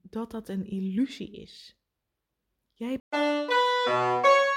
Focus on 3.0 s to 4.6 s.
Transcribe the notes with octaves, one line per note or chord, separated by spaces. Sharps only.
D4
B4
B2
C#5